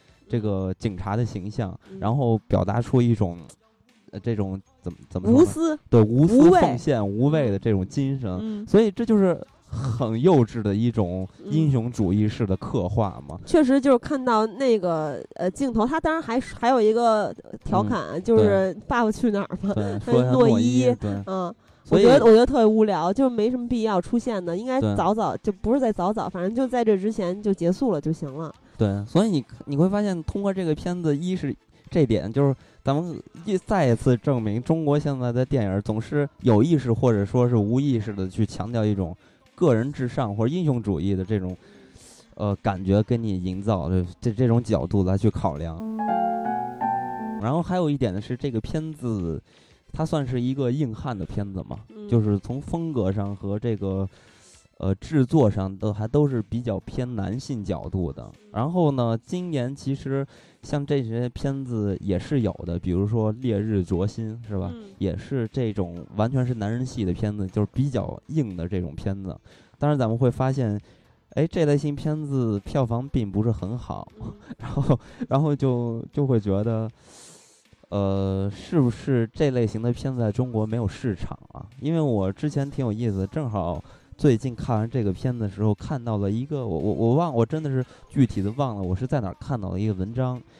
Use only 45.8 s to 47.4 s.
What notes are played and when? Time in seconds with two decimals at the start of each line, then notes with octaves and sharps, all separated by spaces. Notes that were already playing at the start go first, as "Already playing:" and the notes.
Already playing: A3
45.99 G#5
46.08 F#3 F5 G5
46.45 B2 F#5 G#5
46.81 B2 G5 A5
47.18 A3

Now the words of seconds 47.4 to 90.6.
然后还有一点呢是，这个片子它算是一个硬汉的片子嘛，嗯就是从风格上和这个呃制作上都还都是比较偏男性角度的。然后呢，今年其实像这些片子也是有的，比如说《烈日灼心》是吧？嗯也是这种完全是男人戏的片子，就是比较硬的这种片子。当然，咱们会发现，哎，这类型片子票房并不是很好，嗯 然后，然后就就会觉得，呃，是不是这类型的片子在中国没有市场啊？因为我之前挺有意思的，正好最近看完这个片子的时候，看到了一个我我我忘，我真的是具体的忘了，我是在哪儿看到的一个文章，